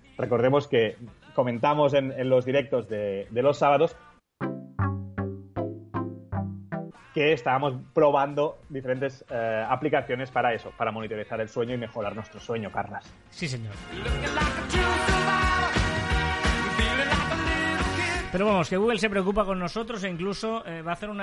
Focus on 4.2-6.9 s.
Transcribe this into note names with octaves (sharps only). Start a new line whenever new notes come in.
C#3 G3 C4 E4
G2 G3 C#4
G2 G3 C#4
G#2 F3 C4 E4
G#2 F3 C4 E4
G2 E3 G3
E3 G3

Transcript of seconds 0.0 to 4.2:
Recordemos que comentamos en, los directos de, los sábados